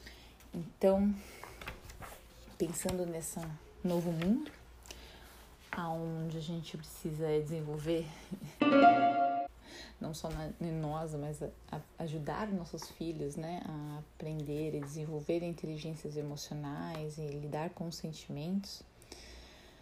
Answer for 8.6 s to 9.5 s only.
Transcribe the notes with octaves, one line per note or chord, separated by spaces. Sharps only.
D4
C#4
F5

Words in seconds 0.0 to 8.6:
Então, pensando nesse novo mundo, aonde a gente precisa desenvolver